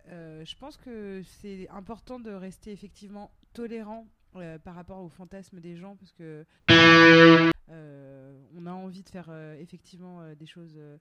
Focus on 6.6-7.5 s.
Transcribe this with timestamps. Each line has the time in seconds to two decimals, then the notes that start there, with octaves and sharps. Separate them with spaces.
6.70 E3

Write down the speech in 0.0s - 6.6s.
Euh, je pense que c'est important de rester effectivement tolérant euh, par rapport aux fantasmes des gens parce que